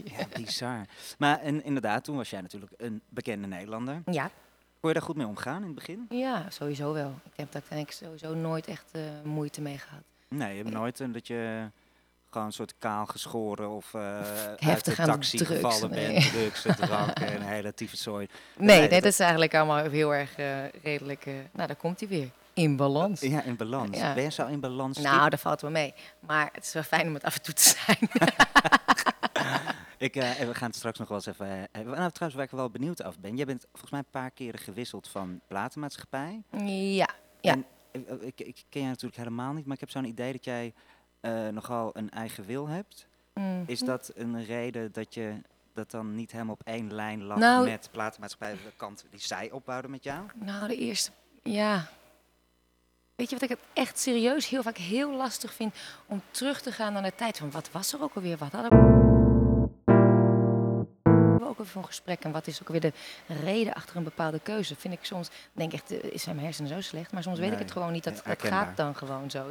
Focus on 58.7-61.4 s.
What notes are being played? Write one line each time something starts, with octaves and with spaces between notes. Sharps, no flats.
C2 A#2 A3 E4
A#2 G3 A#3 E4
A2 E3 A#3